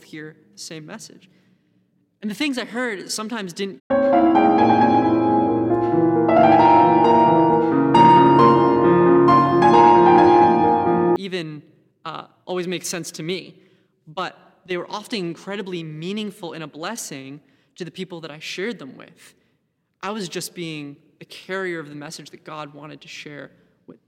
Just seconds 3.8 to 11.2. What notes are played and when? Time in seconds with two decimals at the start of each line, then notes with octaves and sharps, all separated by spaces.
3.90 C4 C#5
4.13 E4 F5
4.35 G#3 G5
4.58 A#2 G#5
4.69 G5
4.81 C4 G#5
5.02 E4
5.26 G#3
5.47 A#2
5.70 F4
5.92 E3
6.15 A#3
6.29 E5
6.36 E3 F5
6.43 G5
6.52 G#5
6.59 F4 A#5
6.81 E3
7.04 A#3 A#5
7.26 E3
7.50 A#3
7.71 C#3
7.94 F3 A#5
8.16 C#3
8.38 A#3 C6
8.60 C#3
8.84 F3
9.05 C#3
9.28 F4 C6
9.51 F3
9.62 G#5
9.73 A#3 A#5
9.95 F3
10.06 G5
10.18 F4 G#5
10.40 F3
10.63 A#3
10.86 F3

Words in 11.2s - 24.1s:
even uh, always make sense to me, but they were often incredibly meaningful and a blessing to the people that I shared them with. I was just being the carrier of the message that God wanted to share with